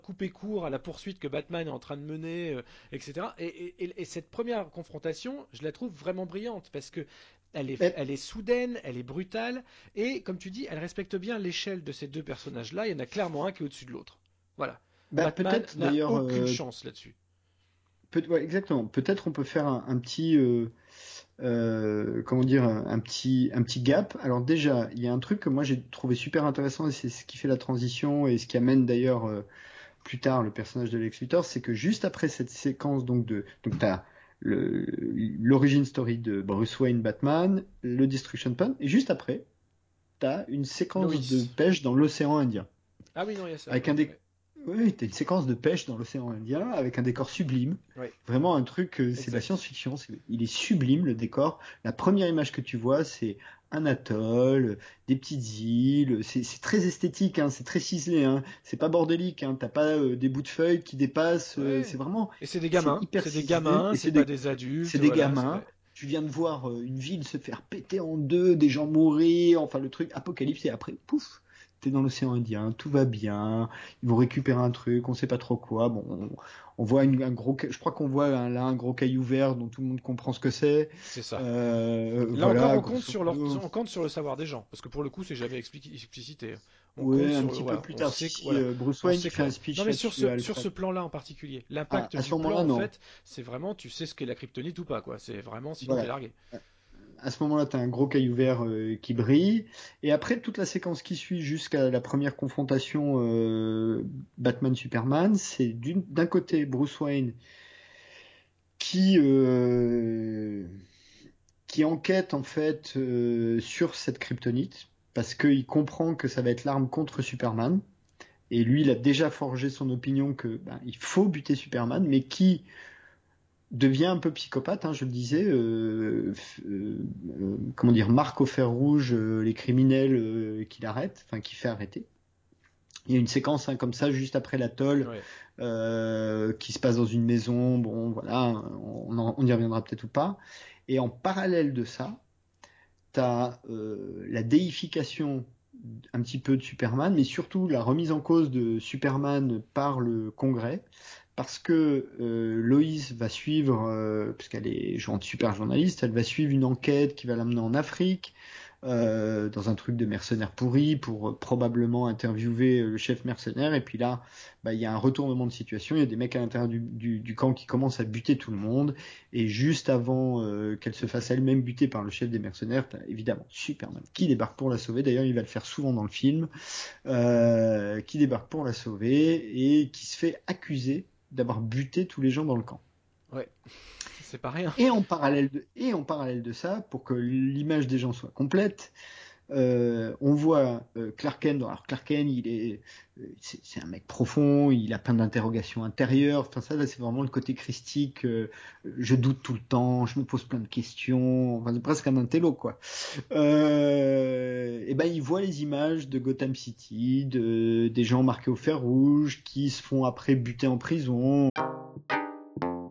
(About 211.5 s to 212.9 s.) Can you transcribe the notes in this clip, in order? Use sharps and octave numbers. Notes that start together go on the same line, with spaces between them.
C3 D#3 G5
D4 D#4 G4 G#4 B4 D#5
F2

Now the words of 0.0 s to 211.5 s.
couper court à la poursuite que Batman est en train de mener, euh, etc. Et, et, et, cette première confrontation, je la trouve vraiment brillante parce que Elle est, elle est soudaine, elle est brutale, et comme tu dis, elle respecte bien l'échelle de ces deux personnages-là. Il y en a clairement un qui est au-dessus de l'autre. Voilà. Bah, Batman n'a aucune euh, chance là-dessus. Peut ouais, exactement. Peut-être on peut faire un, un petit, euh, euh, comment dire, un petit, un petit gap. Alors déjà, il y a un truc que moi j'ai trouvé super intéressant et c'est ce qui fait la transition et ce qui amène d'ailleurs euh, plus tard le personnage de Lex Luthor, c'est que juste après cette séquence donc de, donc t'as l'origine story de Bruce Wayne Batman, le Destruction Pun, et juste après, t'as une séquence de pêche dans l'océan Indien. Ah oui, non, il y a ça. Avec un des, oui, t'as une séquence de pêche dans l'océan Indien avec un décor sublime. Vraiment un truc, euh, c'est de la science-fiction. Il est sublime le décor. La première image que tu vois, c'est un atoll, des petites îles. C'est très esthétique, hein, c'est très ciselé. Hein. C'est pas bordélique. Hein. T'as pas euh, des bouts de feuilles qui dépassent. Euh, c'est vraiment. Et c'est des gamins. C'est des gamins. C'est pas des adultes. C'est des gamins. Tu viens de voir une ville se faire péter en deux, des gens mourir. Enfin le truc apocalypse et après pouf t'es dans l'océan Indien, tout va bien, ils vont récupérer un truc, on sait pas trop quoi. Bon, on, voit un gros, je crois qu'on voit là un gros caillou vert dont tout le monde comprend ce que c'est. C'est ça. Euh, là encore, on compte sur leur, on compte sur le savoir des gens, parce que pour le coup, c'est jamais explicité. On ouais, un petit peu plus tard, si euh, Bruce Wayne fait un speech. Non, mais sur ce, sur ce plan-là en particulier, l'impact ah, du plan, en fait, c'est vraiment, tu sais ce qu'est la kryptonite ou pas, quoi. C'est vraiment voilà. t'es largué à ce moment-là, tu as un gros caillou vert euh, qui brille. Et après, toute la séquence qui suit jusqu'à la première confrontation euh, Batman-Superman, c'est d'un côté Bruce Wayne qui euh, enquête en fait sur cette kryptonite parce qu'il comprend que ça va être l'arme contre Superman. Et lui, il a déjà forgé son opinion que ben, il faut buter Superman, mais qui devient un peu psychopathe, hein, je le disais, euh, euh, euh, comment dire, marque au fer rouge les criminels qu'il arrête, enfin qui fait arrêter. Il y a une séquence hein, comme ça juste après l'atoll qui se passe dans une maison. Bon, voilà, on, on y reviendra peut-être ou pas. Et en parallèle de ça, t'as la déification un petit peu de Superman, mais surtout la remise en cause de Superman par le Congrès, parce que euh, Loïs va suivre, euh, puisqu'elle est super journaliste, elle va suivre une enquête qui va l'amener en Afrique, euh, dans un truc de mercenaire pourri, pour euh, probablement interviewer le chef mercenaire, et puis là, bah, il y a un retournement de situation, il y a des mecs à l'intérieur du, du, camp qui commencent à buter tout le monde, et juste avant qu'elle se fasse elle-même buter par le chef des mercenaires, t'as évidemment Superman qui débarque pour la sauver, d'ailleurs il va le faire souvent dans le film, qui débarque pour la sauver, et qui se fait accuser d'avoir buté tous les gens dans le camp. Ouais, c'est pas rien. Et en parallèle de, et en parallèle de ça, pour que l'image des gens soit complète, euh, on voit euh, Clark Kent. Alors Clark Kent, il est, euh, c'est un mec profond, il a plein d'interrogations intérieures. Enfin ça, c'est vraiment le côté christique. Euh, je doute tout le temps, je me pose plein de questions. Enfin, c'est presque un intello, quoi. et ben, il voit les images de Gotham City, de des gens marqués au fer rouge, qui se font après buter en prison.